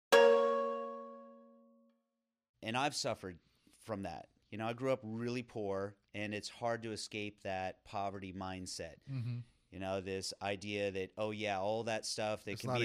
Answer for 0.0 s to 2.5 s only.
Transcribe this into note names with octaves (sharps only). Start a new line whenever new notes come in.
A#3 C#5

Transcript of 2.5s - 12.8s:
and I've suffered from that. You know, I grew up really poor, and it's hard to escape that poverty mindset. Mm-hmm. You know, this idea that oh yeah, all that stuff that It's can not be